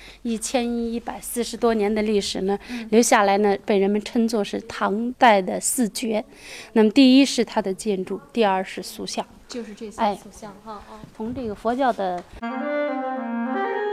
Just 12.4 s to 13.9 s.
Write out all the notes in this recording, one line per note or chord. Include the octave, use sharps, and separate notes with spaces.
A#3
C4
D4
C4
C4
A#3
C4
G4
A#4
G#4